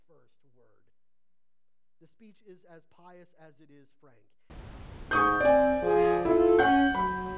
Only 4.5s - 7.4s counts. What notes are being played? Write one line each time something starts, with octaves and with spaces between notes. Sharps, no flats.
G#2 C#6 D#6 G6
C4 D5 G#5
F3 G#4
E4 F4 A4
C#4 F#5 G6
F#3 B5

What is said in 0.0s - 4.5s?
first word. The speech is as pious as it is frank.